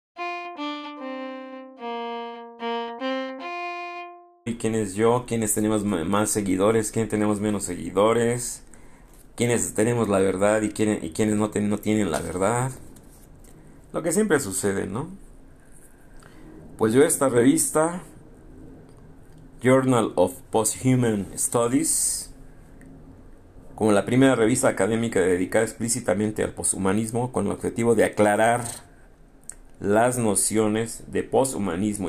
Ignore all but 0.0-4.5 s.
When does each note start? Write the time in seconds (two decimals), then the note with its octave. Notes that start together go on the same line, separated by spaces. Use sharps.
0.17 F4
0.57 D4
0.98 C4
1.79 A#3
2.60 A#3
3.00 C4
3.41 F4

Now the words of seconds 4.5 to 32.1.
y quién es yo, quiénes tenemos más seguidores, quiénes tenemos menos seguidores, quiénes tenemos la verdad y, quiénes, y quiénes no, no tienen la verdad. Lo que siempre sucede, ¿no? Pues yo esta revista, Journal of Posthuman Studies, como la primera revista académica dedicada explícitamente al poshumanismo con el objetivo de aclarar las nociones de poshumanismo